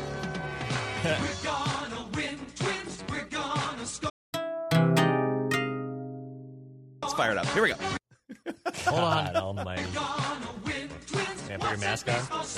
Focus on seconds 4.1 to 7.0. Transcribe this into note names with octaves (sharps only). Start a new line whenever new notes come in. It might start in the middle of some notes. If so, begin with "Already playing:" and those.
E4
C3 E3
G#3 D#4 D5 G5
D#5 F5